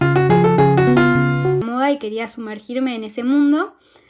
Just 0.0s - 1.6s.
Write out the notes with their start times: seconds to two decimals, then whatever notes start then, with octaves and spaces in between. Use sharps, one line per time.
0.01 C#3 F4
0.16 F#4
0.29 F3 G#4
0.44 A4
0.58 C#3 G#4
0.77 F#4
0.87 B3
0.97 F4
1.15 C#3
1.45 F#4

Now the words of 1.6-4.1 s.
moda y quería sumergirme en ese mundo.